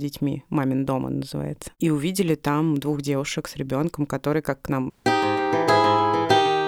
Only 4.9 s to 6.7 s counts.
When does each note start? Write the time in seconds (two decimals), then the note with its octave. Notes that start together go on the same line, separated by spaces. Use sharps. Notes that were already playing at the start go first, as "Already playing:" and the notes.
5.06 G#2 D#4 G4
5.22 G#2
5.37 G#2
5.53 E3
5.68 G#2 E4 G#4
5.84 G#2
5.98 G#2
6.14 E3
6.29 D#3 D#4 G4
6.45 D#3